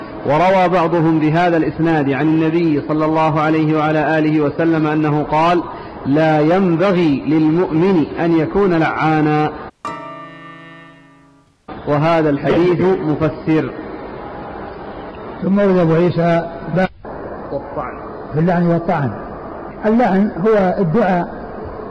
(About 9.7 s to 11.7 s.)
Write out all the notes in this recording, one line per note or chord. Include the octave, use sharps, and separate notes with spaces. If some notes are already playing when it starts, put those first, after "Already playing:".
C#3 E3 D4 D#4 E5 A#5 D6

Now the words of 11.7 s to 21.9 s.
وهذا الحديث مفسر. ثم ورد أبو عيسى والطعن. في اللعن والطعن. اللعن هو الدعاء